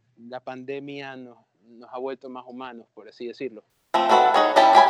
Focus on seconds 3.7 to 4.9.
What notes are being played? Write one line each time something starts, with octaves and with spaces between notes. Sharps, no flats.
F3 A3 C4
D#3 F#4 A4 B4 F#5
D#4 G#4 C#5
G3 C#4 E4 G4 A5
D4 G4 G#5 B5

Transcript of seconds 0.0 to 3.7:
la pandemia nos, nos, ha vuelto más humanos, por así decirlo.